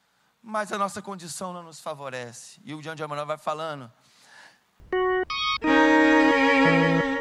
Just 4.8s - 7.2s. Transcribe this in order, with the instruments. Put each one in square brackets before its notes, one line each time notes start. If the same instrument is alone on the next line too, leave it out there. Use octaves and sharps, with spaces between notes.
[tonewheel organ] F#4
C#6 D#6
[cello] C#4 A#4 [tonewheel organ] D#4
[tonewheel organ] E3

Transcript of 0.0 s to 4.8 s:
mas a nossa condição não nos favorece. E o John de Amaral vai falando